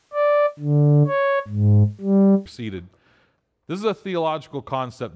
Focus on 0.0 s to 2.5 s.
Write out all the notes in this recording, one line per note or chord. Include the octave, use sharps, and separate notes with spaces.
D5
D3
C#5
G#2
G3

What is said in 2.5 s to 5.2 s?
seated. This is a theological concept